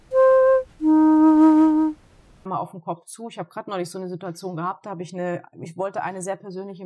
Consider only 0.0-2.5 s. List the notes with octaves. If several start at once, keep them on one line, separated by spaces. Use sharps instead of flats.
C5
D#4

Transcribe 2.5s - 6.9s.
mal auf den Kopf zu. Ich habe gerade neulich so eine Situation gehabt, da habe ich eine, ich wollte eine sehr persönliche